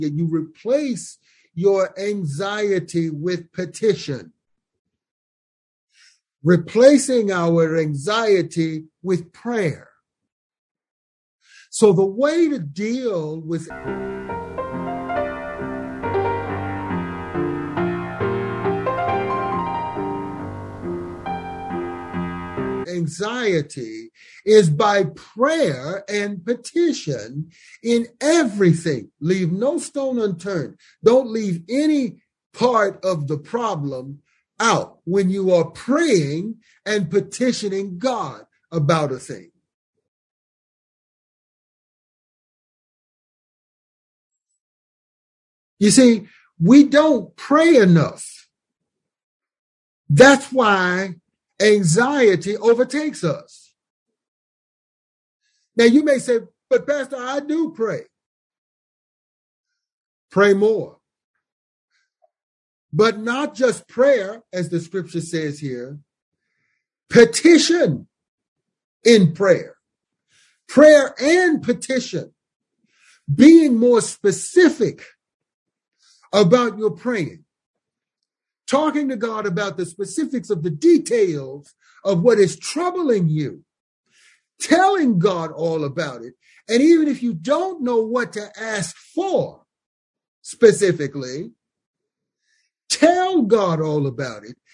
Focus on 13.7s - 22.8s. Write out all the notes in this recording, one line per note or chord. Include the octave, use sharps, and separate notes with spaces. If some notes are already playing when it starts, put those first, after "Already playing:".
Already playing: C2
C3 G3
F1 A#4
C5
F2 C3
F5
F5
C2 D5
C3 G3
G1 A#4
G4
A#4
G2 D3
F2
D3 F3
A#1 F4
A#2 G3
A#1 G4
C5
F5
A#2 G3 G5
C6
F2 C6
A#5
G5
A#5
D3 G3
G1
F2 F3
F1 G5
F2 F3
F2
C3 G3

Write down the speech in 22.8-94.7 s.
anxiety is by prayer and petition in everything. Leave no stone unturned. Don't leave any part of the problem out when you are praying and petitioning God about a thing. You see, we don't pray enough. That's why anxiety overtakes us. Now you may say, but Pastor, I do pray. Pray more. But not just prayer, as the scripture says here, petition in prayer. Prayer and petition. Being more specific about your praying talking to God about the specifics of the details of what is troubling you, telling God all about it. And even if you don't know what to ask for specifically, tell God all about it